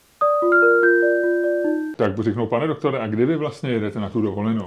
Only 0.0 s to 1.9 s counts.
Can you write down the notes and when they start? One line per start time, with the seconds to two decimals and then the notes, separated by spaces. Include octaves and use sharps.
0.21 D5 D#6
0.42 F4
0.52 F6
0.62 A#4
0.83 F4 G6
1.02 D5
1.23 F4
1.44 D5
1.64 D#4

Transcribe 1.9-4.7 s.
Tak by řeknou, pane doktore, a kdy vy vlastně jedete na tu dovolenou?